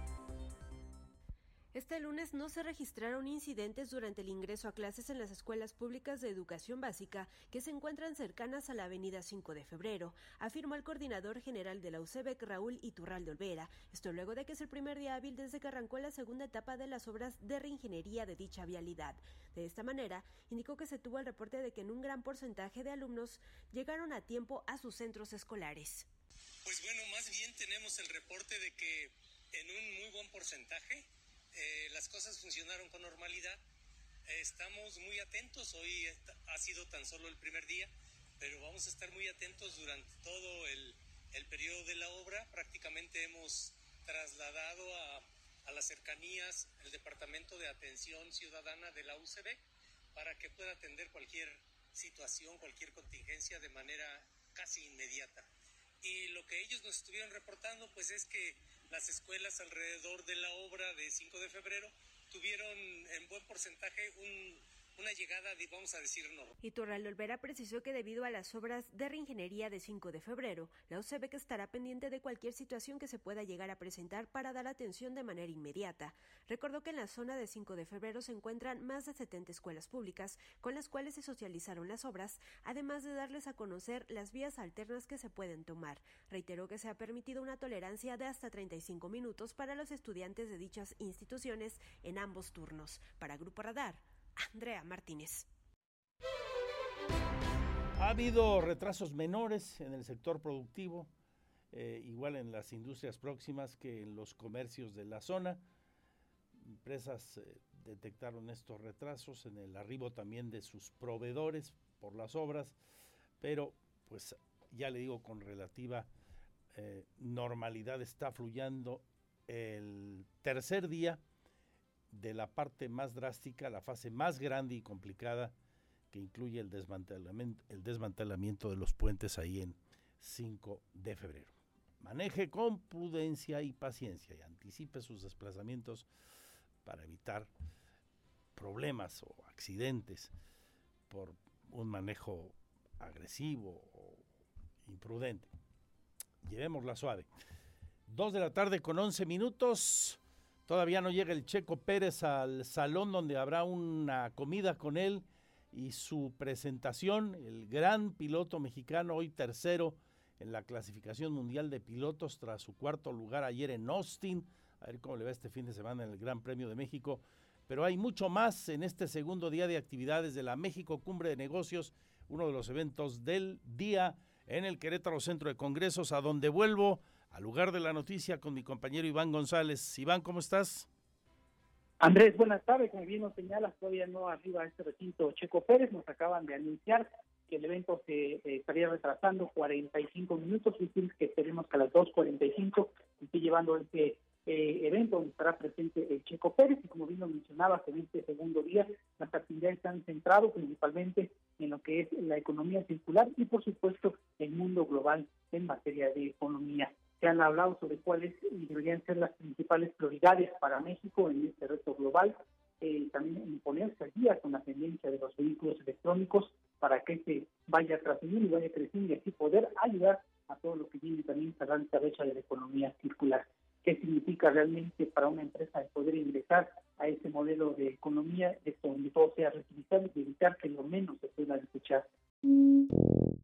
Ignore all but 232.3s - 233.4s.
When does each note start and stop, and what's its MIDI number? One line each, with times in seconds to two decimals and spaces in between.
232.45 232.80 61
232.90 233.28 28